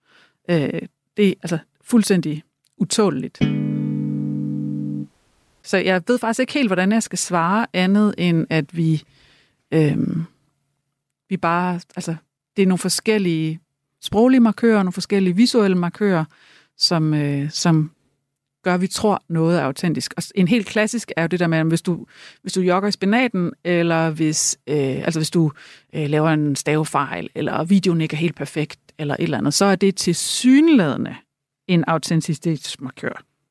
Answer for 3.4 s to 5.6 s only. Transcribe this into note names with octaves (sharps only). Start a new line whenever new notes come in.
D3 G#3 B3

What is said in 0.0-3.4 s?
øh, det er altså fuldstændig utåligt.